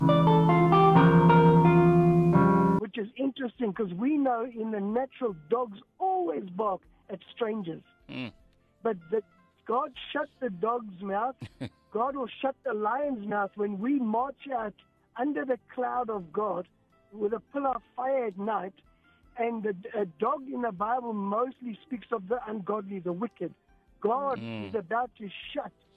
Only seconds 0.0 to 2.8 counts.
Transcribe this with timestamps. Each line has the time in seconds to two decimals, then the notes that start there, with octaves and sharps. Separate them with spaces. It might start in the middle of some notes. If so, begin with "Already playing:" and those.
Already playing: C#2 C#3 E3
0.09 D5
0.27 A4
0.49 F4
0.72 G4
0.95 E2 C#3 F3 A#4
1.29 A#4
1.65 F4
2.33 F2 C#3 G3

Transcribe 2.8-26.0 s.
Which is interesting because we know in the natural dogs always bark at strangers. Mm. But the, God shut the dog's mouth. God will shut the lion's mouth when we march out under the cloud of God with a pillar of fire at night. And the, a dog in the Bible mostly speaks of the ungodly, the wicked. God Mm. is about to shut.